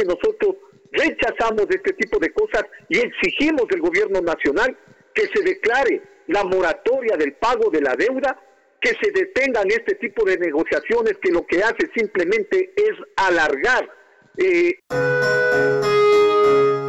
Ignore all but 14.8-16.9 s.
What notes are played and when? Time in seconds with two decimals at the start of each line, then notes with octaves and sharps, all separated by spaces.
14.91 C#3 B4
15.22 G#3
15.52 C#3
15.82 G#3 G#4
16.12 D#4
16.29 G#4
16.44 C#3